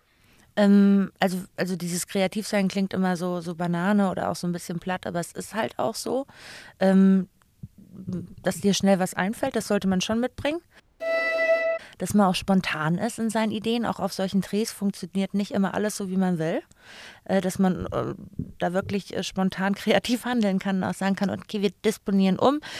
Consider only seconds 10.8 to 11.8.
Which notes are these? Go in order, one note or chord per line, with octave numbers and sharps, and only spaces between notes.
E5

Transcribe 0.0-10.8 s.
Ähm, also, also dieses Kreativsein klingt immer so, so Banane oder auch so ein bisschen platt, aber es ist halt auch so. Ähm, dass dir schnell was einfällt, das sollte man schon mitbringen.